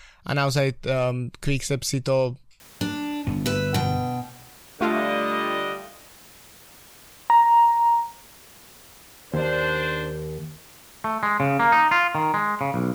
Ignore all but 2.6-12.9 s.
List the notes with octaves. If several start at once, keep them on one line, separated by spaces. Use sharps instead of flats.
D4
G1 G2 B3
B4 E5
B2 G5
D3 G3 A3 F4 D#5
A#5
D#2 D4 C5
A3
G#3
C#3
A#3
D#4
F4
D#3
G#3
C#3
B1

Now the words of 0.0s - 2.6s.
a naozaj um, Quickstep si to